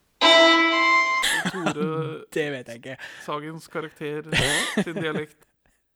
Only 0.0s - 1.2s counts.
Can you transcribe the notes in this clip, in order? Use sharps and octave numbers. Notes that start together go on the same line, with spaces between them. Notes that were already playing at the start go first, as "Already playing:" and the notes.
E4
C6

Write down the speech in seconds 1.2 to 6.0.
Tore Det vet jeg ikke. Sagens karakter sin dialekt?